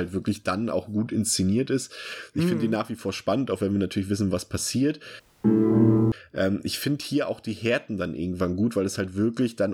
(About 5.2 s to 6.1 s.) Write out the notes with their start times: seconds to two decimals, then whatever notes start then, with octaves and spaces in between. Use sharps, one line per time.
5.44 A2 D4
5.59 F#4 A4
5.70 A#2
5.74 A2 D4
5.89 F#4 A4
5.96 A2